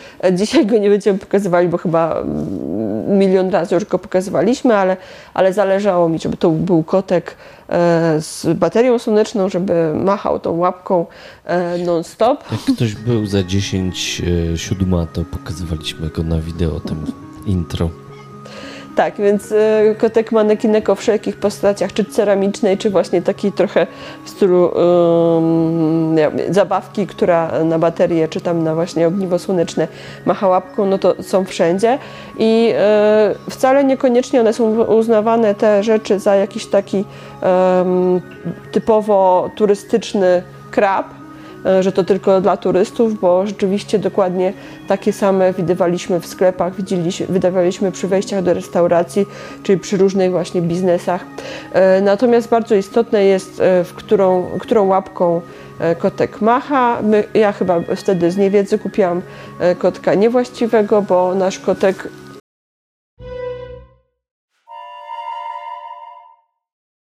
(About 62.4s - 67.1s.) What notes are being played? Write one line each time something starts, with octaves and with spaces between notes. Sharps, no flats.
B1 B4 C5
D5 F5 A#5 B5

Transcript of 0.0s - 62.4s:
E, Dzisiaj go nie będziemy pokazywali, bo chyba mm, milion razy już go pokazywaliśmy, ale, ale zależało mi, żeby to był kotek e, z baterią słoneczną, żeby machał tą łapką e, non-stop. Jak ktoś był za 10 e, siódma, to pokazywaliśmy go na wideo, tym intro. Tak, więc e, kotek manekinek o wszelkich postaciach, czy ceramicznej, czy właśnie takiej trochę w stylu zabawki, która na baterię, czy tam na właśnie ogniwo słoneczne macha łapką, no to są wszędzie. I e, wcale niekoniecznie one są uznawane te rzeczy za jakiś taki typowo turystyczny krab, że to tylko dla turystów, bo rzeczywiście dokładnie takie same widywaliśmy w sklepach, widzieliśmy, wydawaliśmy przy wejściach do restauracji, czyli przy różnych właśnie biznesach. E, Natomiast bardzo istotne jest, e, w którą, którą łapką e, kotek macha. My, ja chyba wtedy z niewiedzy kupiłam e, kotka niewłaściwego, bo nasz kotek,